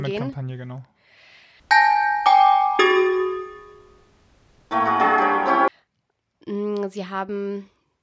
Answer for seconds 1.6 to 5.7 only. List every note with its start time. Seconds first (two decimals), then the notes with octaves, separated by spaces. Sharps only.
1.71 G#5 A5 G6 A#6
2.26 G5 G#5 A#5 D6
2.79 F#4 G#4 D#6 A6
4.71 A2 A3 A#3
4.85 F#4 G#4
5.00 F#3 G3 D4 G#4
5.18 G4 C#5
5.46 C4 C#4 E4 G4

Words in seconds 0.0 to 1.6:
Was mit Kampagne genau?